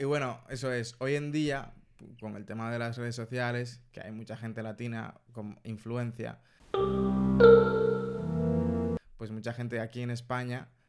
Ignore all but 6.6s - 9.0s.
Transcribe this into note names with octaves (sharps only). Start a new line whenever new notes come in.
C2 C3 G3 G4
A#4
A4
F2 E3 A#3